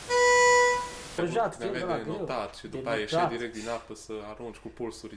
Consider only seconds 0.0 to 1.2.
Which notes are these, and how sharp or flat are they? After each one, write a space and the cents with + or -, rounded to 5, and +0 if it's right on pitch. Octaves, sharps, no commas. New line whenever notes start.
B4 -10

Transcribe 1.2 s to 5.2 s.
forjat, ai, când aveai de notat și după aia ieșeai direct din apă să arunci cu pulsul